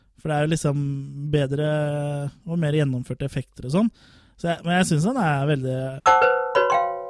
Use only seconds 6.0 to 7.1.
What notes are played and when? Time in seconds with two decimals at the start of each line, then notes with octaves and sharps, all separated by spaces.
6.06 C5 F#5 A5 D6 E6
6.22 B4 C5
6.55 F#4 B4 C#5 B5
6.70 F5 G5 C6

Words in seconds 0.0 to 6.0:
For det er jo liksom bedre og mer gjennomførte effekter og sånn. Så men jeg syns den er veldig,